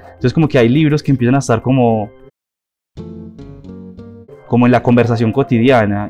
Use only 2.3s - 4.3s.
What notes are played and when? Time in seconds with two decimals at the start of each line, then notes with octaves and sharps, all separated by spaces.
2.97 F2 E3 F3 A3
3.39 G1 C#3
3.64 F#2 A#3
3.97 G2 A#3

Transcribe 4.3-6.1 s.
como en la conversación cotidiana.